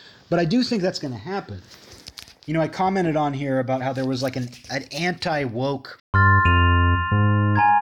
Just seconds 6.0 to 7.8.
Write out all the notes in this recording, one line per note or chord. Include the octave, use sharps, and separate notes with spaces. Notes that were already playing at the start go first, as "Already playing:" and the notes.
G2 C6 F6 A6
F2 D#7 F7
G#2
G#5 A#5 G#6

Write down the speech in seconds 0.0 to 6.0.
But I do think that's going to happen. You know, I commented on here about how there was like an, an anti woke